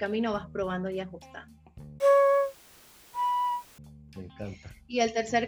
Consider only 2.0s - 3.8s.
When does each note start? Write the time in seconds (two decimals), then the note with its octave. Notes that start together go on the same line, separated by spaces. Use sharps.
2.01 C#5
3.15 B5